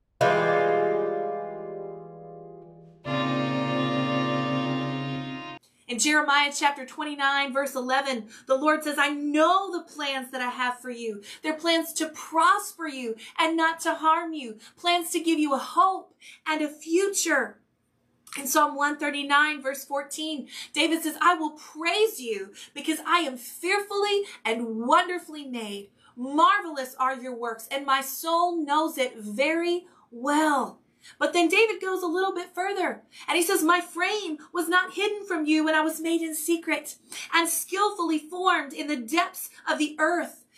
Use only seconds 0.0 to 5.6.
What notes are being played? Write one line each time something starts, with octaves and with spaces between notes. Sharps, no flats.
E3 G3 G#3 F4
A#2 C#3 C4 D#4 F4 D5